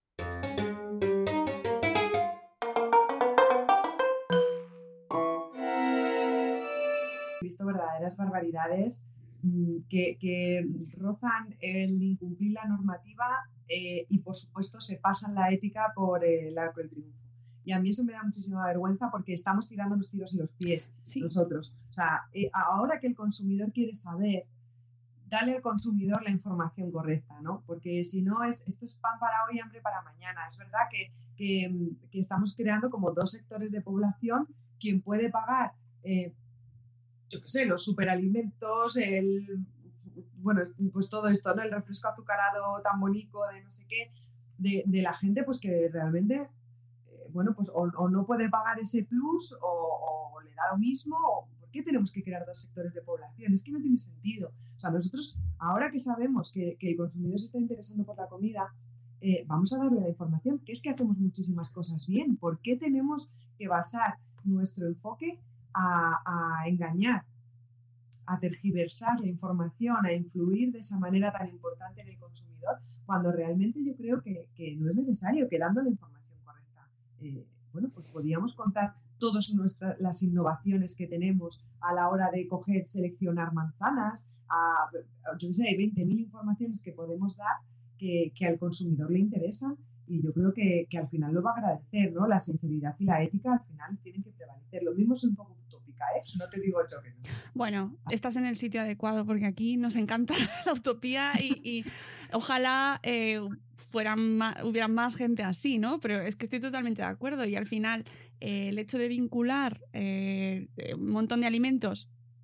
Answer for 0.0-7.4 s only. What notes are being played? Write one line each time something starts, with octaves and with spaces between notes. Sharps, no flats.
F2
C#4
G#3
G3
D#4
C#4
A#3
E4
G#4
F4
A#3
A#3
A#4
C#4
B3
C5
B3
G4
E4
C5
F3 B4
E3 C#6
C4 E4 A#4 E5 F#5
D5 E6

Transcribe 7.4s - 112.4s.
visto verdaderas barbaridades mm, que, que rozan el incumplir la normativa eh, y por supuesto se pasan la ética por el arco del triunfo. Y a mí eso me da muchísima vergüenza porque estamos tirando los tiros en los pies nosotros. O sea, eh, ahora que el consumidor quiere saber dale al consumidor la información correcta, ¿no? Porque si no, es, esto es pan para hoy, hambre para mañana. Es verdad que, que, estamos creando como dos sectores de población, quien puede pagar, eh, yo qué sé, los superalimentos, el, bueno, pues todo esto, ¿no? El refresco azucarado tan bonito de no sé qué, de, la gente, pues que realmente, eh, bueno, pues o, no puede pagar ese plus o, o le da lo mismo, o, ¿por qué tenemos que crear dos sectores de población? Es que no tiene sentido. O sea, nosotros, ahora que sabemos que, el consumidor se está interesando por la comida, eh, vamos a darle la información, que es que hacemos muchísimas cosas bien. ¿Por qué tenemos que basar nuestro enfoque a, engañar, a tergiversar la información, a influir de esa manera tan importante en el consumidor, cuando realmente yo creo que, no es necesario, que dando la información correcta, eh, bueno, pues podríamos contar todas nuestras las innovaciones que tenemos a la hora de coger, seleccionar manzanas, a, yo sé, hay 20.000 informaciones que podemos dar que, que, al consumidor le interesan y yo creo que, que, al final lo va a agradecer, ¿no? La sinceridad y la ética al final tienen que prevalecer. Lo mismo es un poco utópica, ¿eh? No te digo yo que no. Bueno, estás en el sitio adecuado porque aquí nos encanta la utopía y, y ojalá eh, fueran más, hubiera más gente así, ¿no? Pero es que estoy totalmente de acuerdo y al final eh, el hecho de vincular eh, un montón de alimentos